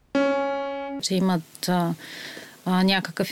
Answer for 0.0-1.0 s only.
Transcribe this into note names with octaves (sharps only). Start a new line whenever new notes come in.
C#4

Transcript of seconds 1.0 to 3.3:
че имат а, а, някакъв